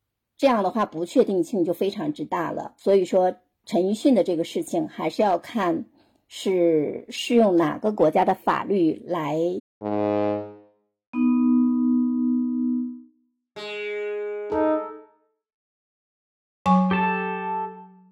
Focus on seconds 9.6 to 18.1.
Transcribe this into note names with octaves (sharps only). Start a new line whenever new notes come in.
G#2
B3 D#4
G#3
D#4 A4
F#3 G#5 C#6
G4 A4 A5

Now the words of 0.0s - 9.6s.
这样的话不确定性就非常之大了。所以说，陈奕迅的这个事情还是要看是适用哪个国家的法律来